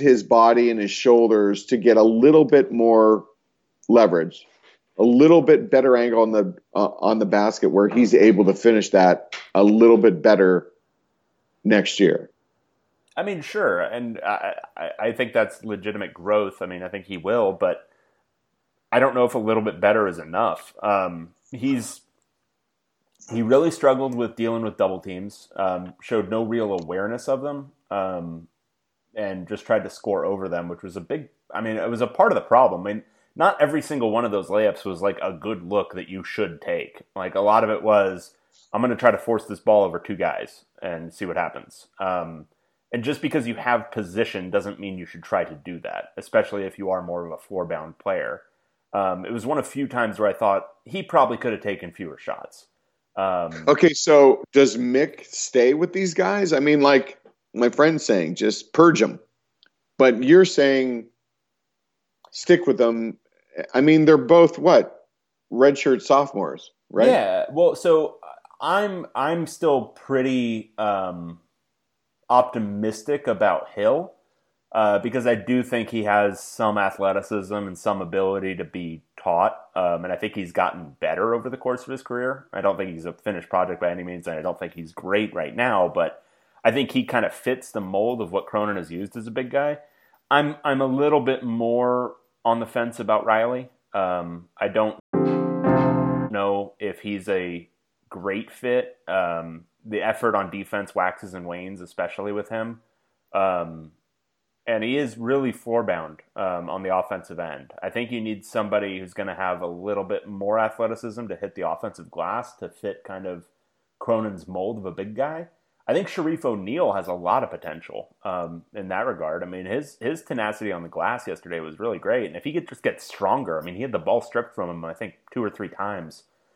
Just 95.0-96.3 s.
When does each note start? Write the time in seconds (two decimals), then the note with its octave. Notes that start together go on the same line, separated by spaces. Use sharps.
95.13 D3 F3 C4 G4
95.64 D2 C3 F3 C4